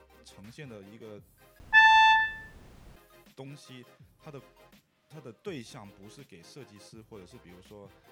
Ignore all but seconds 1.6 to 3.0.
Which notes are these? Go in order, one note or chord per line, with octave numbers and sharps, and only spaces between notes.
A5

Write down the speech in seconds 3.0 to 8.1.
东西，它的它的对象不是给设计师，或者是比如说